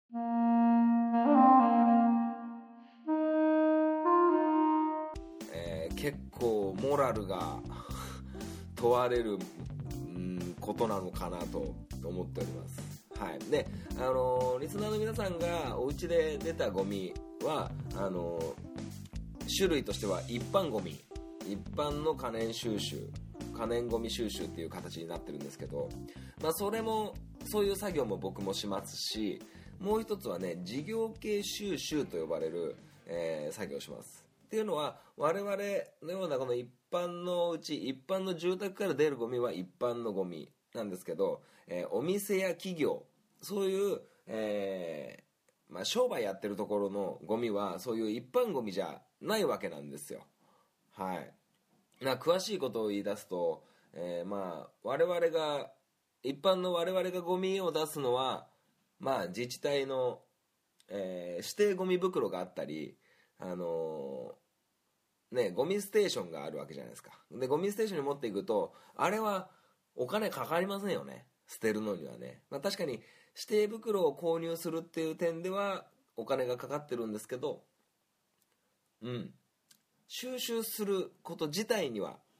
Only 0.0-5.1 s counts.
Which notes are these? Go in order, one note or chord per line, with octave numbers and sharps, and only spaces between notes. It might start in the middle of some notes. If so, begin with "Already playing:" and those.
A#3
A#3
D4
C4
A#3
A#3
D#4
F4
D#4